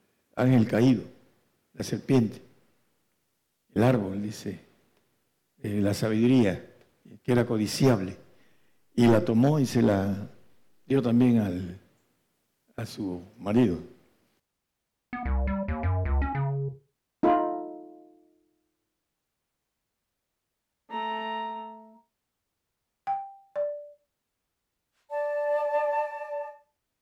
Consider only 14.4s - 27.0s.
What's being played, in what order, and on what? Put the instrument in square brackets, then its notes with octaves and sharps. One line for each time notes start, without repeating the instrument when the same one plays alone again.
[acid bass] B3
C2
G3
D#2
F#2
C#2
C#4
C#3
[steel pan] D#4 F4 A4 B5
[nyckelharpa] A3 A#5
[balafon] G5
D5
[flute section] D5 A5